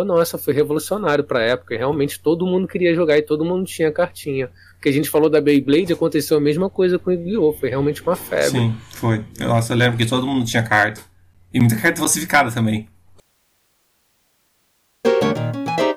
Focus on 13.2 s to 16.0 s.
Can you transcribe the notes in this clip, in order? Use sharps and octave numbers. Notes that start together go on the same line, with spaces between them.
F#4 G4 A#4 C5 C#5
E2 D3 G3 A3 A#4 C#5
A#2 D#3
C#4
E3 G#5
D#4 G4 G#4 C5 D5 E5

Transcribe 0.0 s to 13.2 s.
nossa, foi revolucionário pra época. Realmente todo mundo queria jogar e todo mundo tinha cartinha. que a gente falou da Beyblade, aconteceu a mesma coisa com o Yu-Gi-Oh! Foi realmente uma febre. Sim, foi. Nossa, eu lembro que todo mundo tinha carta. E muita carta falsificada também.